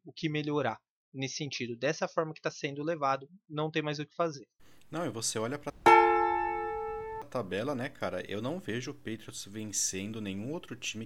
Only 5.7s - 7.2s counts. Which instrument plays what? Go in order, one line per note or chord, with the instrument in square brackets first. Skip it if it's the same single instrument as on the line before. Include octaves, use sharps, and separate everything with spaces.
[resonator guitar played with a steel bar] F4 A5 [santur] A4 [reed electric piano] G#5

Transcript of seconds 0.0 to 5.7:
o que melhorar nesse sentido. Dessa forma que está sendo levado, não tem mais o que fazer. Não, e você olha para